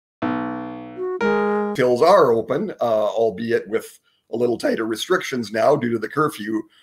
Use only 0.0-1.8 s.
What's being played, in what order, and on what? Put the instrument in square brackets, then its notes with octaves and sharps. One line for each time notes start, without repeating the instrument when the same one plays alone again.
[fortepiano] B1
[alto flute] F#4
[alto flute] G#3 [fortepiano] A#4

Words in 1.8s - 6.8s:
hills are open, uh, albeit with a little tighter restrictions now due to the curfew.